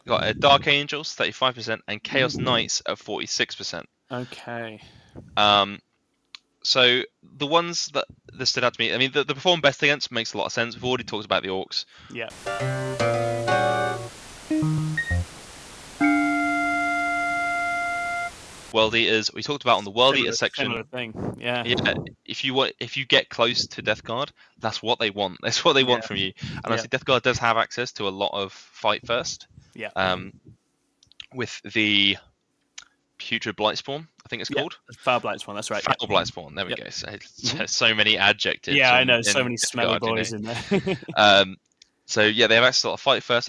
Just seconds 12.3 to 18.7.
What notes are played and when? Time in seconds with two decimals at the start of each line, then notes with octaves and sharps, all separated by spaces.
12.46 D4 G4 D5 F5
12.60 C3
12.99 A#2 B3 F5
13.14 B3
13.48 G3 C#4 F#4 G#4 F#5
14.51 D#4
14.62 D#3
14.78 D#3
14.97 A#6
15.11 F2
16.01 D4 F5 C#7